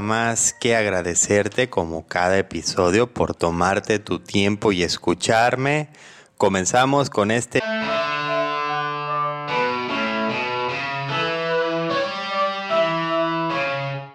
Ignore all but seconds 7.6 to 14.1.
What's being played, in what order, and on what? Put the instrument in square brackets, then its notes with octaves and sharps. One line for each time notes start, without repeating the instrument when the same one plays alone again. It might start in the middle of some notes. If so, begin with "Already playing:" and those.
Already playing: [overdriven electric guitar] A3
C#3
[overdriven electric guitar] D3 [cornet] E5
[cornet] E5
F#5
D5
[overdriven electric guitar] B2 [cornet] B4
[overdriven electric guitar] A2 [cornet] C#4
[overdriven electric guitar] B2
C#3
[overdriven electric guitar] E3 [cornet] A4
[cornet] B4
[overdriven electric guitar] G3 [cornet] C#5
[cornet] D5
[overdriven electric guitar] E3 [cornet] E5
[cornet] E5
[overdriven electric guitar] C#3 [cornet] C#5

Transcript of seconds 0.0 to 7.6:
más que agradecerte como cada episodio por tomarte tu tiempo y escucharme, comenzamos con este